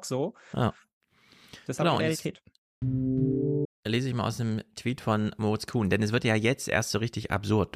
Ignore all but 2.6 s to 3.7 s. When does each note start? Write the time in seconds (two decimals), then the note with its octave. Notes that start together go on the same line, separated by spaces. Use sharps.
2.82 C3
3.17 D3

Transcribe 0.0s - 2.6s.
so. Ja. Das ist genau, aber Realität